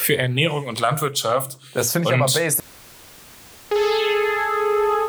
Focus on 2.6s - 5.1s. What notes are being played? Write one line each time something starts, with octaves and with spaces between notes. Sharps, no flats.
G#4 A4